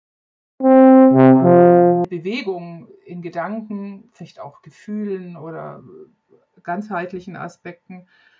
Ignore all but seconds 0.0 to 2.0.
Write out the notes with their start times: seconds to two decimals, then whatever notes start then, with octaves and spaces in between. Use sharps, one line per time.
0.63 C4
1.13 C3
1.43 F3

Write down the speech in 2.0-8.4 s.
Bewegung in Gedanken, vielleicht auch Gefühlen oder ganzheitlichen Aspekten.